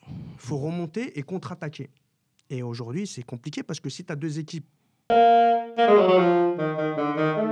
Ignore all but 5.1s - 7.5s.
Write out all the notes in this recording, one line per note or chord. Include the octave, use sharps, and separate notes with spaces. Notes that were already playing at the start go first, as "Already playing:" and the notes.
Already playing: A#3
A#3
G#3
F#3
F#3
F3
D#3
D#3
D3
D#3
A3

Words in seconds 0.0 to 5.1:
faut remonter et contre-attaquer. Et aujourd'hui, c'est compliqué parce que si tu as deux équipes